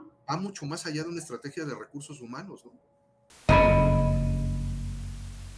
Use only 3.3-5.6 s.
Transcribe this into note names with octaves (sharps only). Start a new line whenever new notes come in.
F#1 F2 C#3 D#5 A#5 B5